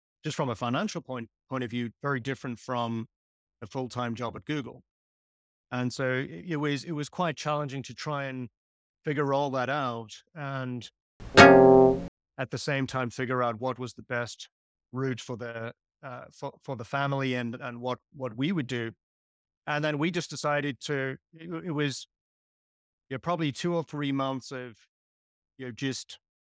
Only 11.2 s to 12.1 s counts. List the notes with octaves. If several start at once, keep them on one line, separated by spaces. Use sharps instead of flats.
C3 F3 A#3 C#4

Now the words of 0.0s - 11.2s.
just from a financial point point of view very different from a full time job at Google. And so it, it was it was quite challenging to try and figure all that out, and